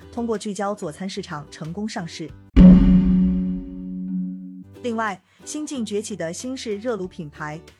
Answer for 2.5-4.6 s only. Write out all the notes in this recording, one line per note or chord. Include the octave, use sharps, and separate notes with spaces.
F#3 C#4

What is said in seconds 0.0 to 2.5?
通过聚焦佐餐市场成功上市。